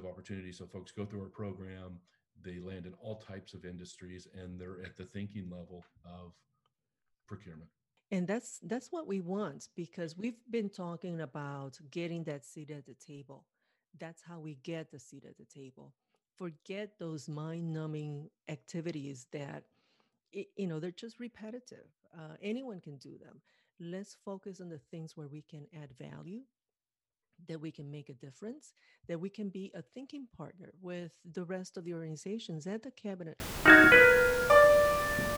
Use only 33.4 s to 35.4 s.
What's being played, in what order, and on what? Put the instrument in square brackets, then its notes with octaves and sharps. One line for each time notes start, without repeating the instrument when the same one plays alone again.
[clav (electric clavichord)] D#4 F#4 [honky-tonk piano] F6 G#6
[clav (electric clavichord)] A#4 B4
[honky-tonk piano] D5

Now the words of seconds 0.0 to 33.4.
opportunities. So folks go through our program, they land in all types of industries, and they're at the thinking level of procurement. And that's that's what we want because we've been talking about getting that seat at the table. That's how we get the seat at the table forget those mind-numbing activities that you know they're just repetitive uh, anyone can do them let's focus on the things where we can add value that we can make a difference that we can be a thinking partner with the rest of the organizations at the cabinet